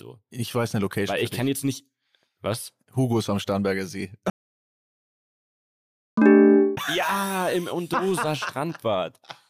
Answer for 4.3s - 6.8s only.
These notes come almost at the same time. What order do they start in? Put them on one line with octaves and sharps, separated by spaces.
A3 D4 G4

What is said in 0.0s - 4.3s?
so. Ich weiß eine Location. Weil ich kann jetzt nicht, was? Hugos am Starnberger See.